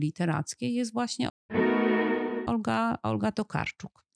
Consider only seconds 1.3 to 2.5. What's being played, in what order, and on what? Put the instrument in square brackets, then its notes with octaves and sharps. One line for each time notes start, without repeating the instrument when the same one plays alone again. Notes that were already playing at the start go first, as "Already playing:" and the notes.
[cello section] A3 B3 D#4 F#4 A#4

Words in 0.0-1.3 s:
literackiej jest właśnie